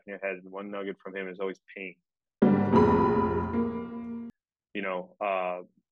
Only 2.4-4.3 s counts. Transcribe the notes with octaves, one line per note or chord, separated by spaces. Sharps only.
G#2 D3 F#3 G3 A#3
F1 A#1 G#4 B5
A#3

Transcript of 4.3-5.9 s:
You know, uh,